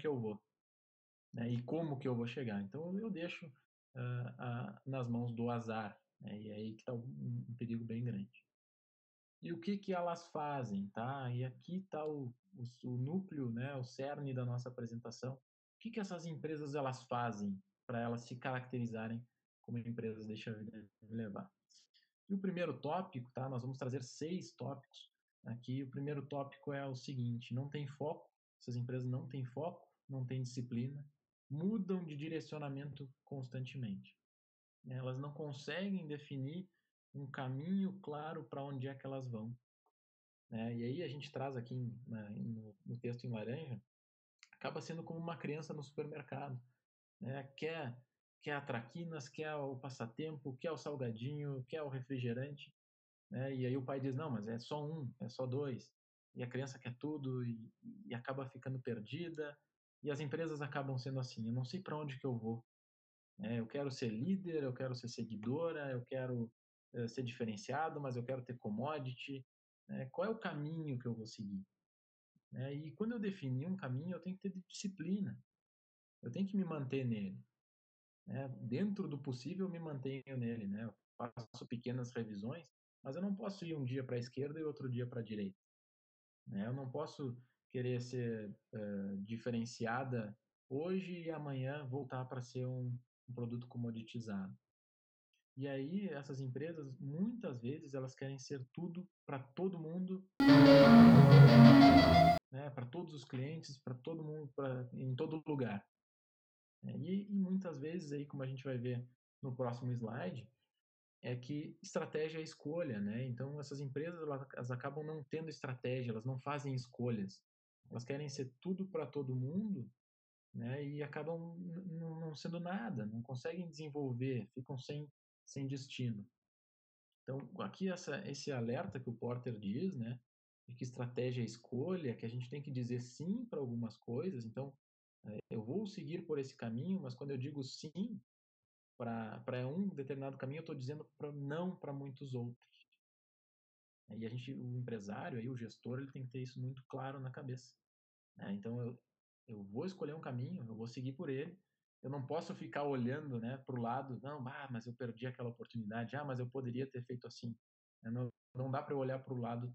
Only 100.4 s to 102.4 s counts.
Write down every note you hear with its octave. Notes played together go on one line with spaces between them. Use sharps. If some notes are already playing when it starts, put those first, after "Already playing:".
Already playing: C#4
D3 D5
D3 C#5
A#3
E3
C#3
C#3 A#4
A#3 D5
C#4 E5
E2 F5
E2 E5
F5